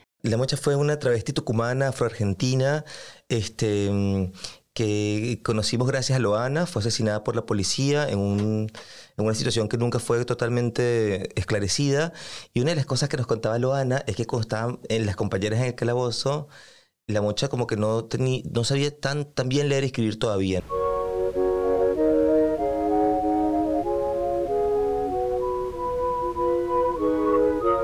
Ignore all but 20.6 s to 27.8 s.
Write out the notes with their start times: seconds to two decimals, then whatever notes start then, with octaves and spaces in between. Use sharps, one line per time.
20.69 F#4 A#4 C#5 C#6
21.32 C#4 F#4 A#4 C#5
21.64 F5
21.79 C#5
21.94 D#4 A#4 C#5 D#5
22.11 C#5
22.26 D#5
22.58 D#4 G#4 C#5 F5
22.89 F#5
23.20 D#4 G#4 C#5
23.42 D#5
23.52 F5
23.63 D#5
23.73 F5
23.83 F4 G#4 C#5 G#5
24.15 F5
24.46 C#4 G#4 B4
24.72 G#5
24.77 F#5
25.10 F#4 B4
25.40 B5
25.72 F4 B4 B5
26.35 F4 B4 B5
26.97 D#4 G#4 B4 C#6
27.61 F4 A#4 C#5 D#6